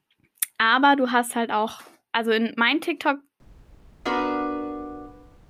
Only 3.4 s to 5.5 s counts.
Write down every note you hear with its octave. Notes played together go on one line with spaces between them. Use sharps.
B3 D4 F#4 A#4 B4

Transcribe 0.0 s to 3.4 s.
Aber du hast halt auch, also in mein TikTok